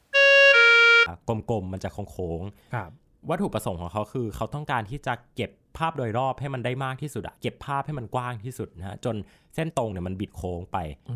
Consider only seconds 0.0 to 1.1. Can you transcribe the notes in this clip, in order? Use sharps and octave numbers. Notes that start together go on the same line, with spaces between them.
C#5
A#4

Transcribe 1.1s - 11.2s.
กลมๆ มันจะโค้งๆครับวัตถุประสงค์ของเขาคือ เขาต้องการที่จะเก็บ ภาพโดยรอบให้มันได้มากที่สุดอะเก็บภาพให้มันกว้างที่สุดนะฮะจนเส้นตรงเนี่ยมันบิดโค้งไป